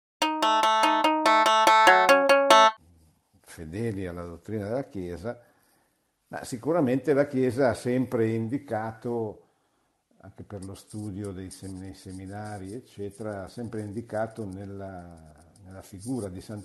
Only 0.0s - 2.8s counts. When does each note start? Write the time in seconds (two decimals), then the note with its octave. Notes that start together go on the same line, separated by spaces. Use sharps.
0.22 D#4
0.42 A3
0.63 A3
0.83 D#4
1.04 D#4
1.26 A3
1.46 A3
1.67 A3
1.87 F#3
2.09 C#4
2.29 C#4
2.50 A3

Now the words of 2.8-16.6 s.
fedeli alla dottrina della Chiesa, ma sicuramente la Chiesa ha sempre indicato, anche per lo studio dei seminari, eccetera, ha sempre indicato nella nella figura di San